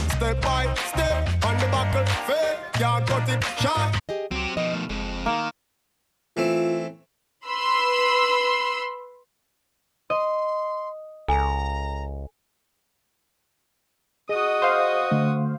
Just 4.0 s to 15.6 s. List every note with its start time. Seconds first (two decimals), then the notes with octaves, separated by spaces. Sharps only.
4.09 G4 G#4 D#5
4.31 C#2 F#3 C4 G4
4.57 B2 D#3 F3 D#5
4.74 A3
4.89 F#1 F2 G#3
5.26 D#3 A#3
6.37 E3 A3 C4 F4
7.46 B4 B5 C6 E6
10.10 D#5 C6
11.28 C#2 A4 G#5 A#5
14.29 F#4 G#4 D#5 D#6
14.62 C5 F5
15.11 D3 A3